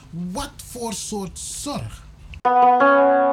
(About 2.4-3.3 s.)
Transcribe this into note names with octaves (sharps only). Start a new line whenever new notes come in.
B3
B3
C#4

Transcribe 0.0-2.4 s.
Wat voor soort zorg?